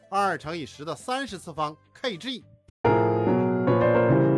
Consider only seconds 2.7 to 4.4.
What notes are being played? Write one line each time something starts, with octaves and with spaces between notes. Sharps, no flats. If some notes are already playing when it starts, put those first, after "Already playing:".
A2 F3 G#4 A#4
B2 F#3
A#2 F3 B4 C#5
C5 D5
A#4 C5
C#3 E3 G3